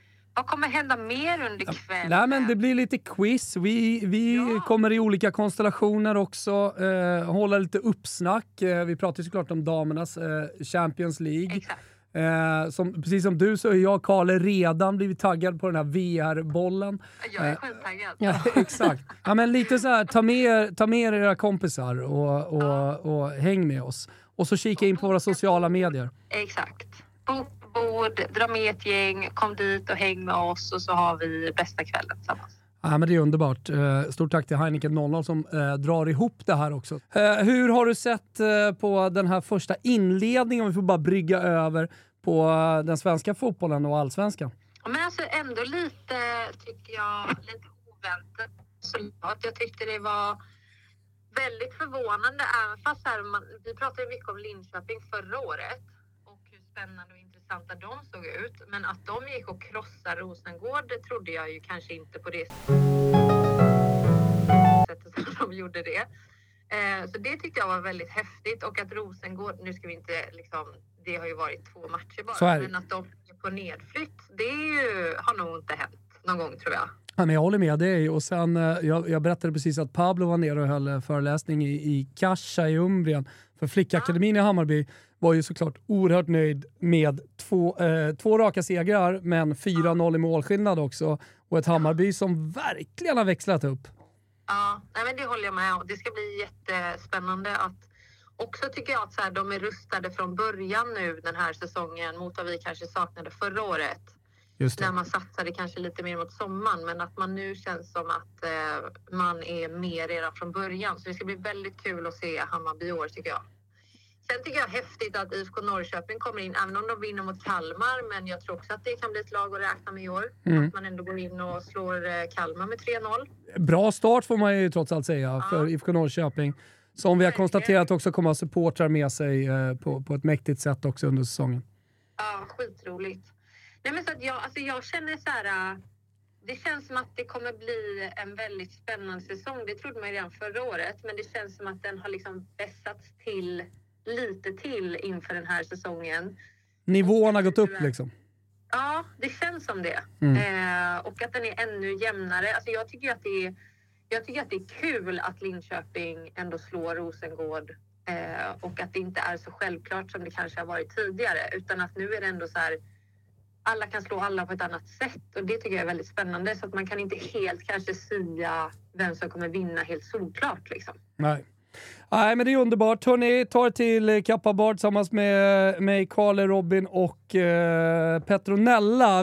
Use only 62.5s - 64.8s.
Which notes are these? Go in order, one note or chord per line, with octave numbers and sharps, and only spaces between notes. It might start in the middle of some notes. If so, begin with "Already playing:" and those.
Already playing: A5
C#3 F#3
A2 F#3 G#5
D#5
D#5
B2 F#3 E5
A2 E3
A2 F#3 F#5
A5